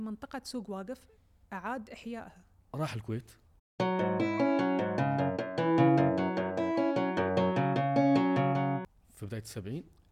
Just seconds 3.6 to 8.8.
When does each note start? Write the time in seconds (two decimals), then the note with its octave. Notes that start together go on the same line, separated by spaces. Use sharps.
3.80 F#3
3.99 G#2
4.20 E4
4.39 C#4
4.59 F#3
4.79 G#2
4.98 C#3
5.18 F#2
5.39 F#2
5.58 E3
5.78 C#3
5.98 F#2
6.18 F#3
6.37 F#2
6.57 E4
6.77 C#4
6.96 F#3
7.17 F#2
7.37 F#3
7.56 C#3
7.76 C#3
7.96 C#4
8.15 F#3
8.36 C#3
8.55 F#3